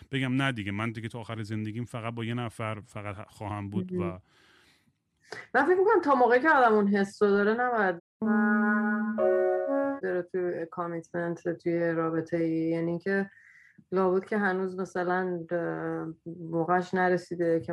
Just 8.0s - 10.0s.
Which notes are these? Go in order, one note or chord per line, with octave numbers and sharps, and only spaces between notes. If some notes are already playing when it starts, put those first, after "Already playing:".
G#3 A3
F#4 C#5 D#5
C#4